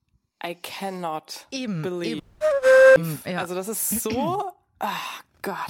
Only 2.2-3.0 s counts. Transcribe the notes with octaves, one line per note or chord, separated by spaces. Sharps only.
D#5
C#5
C5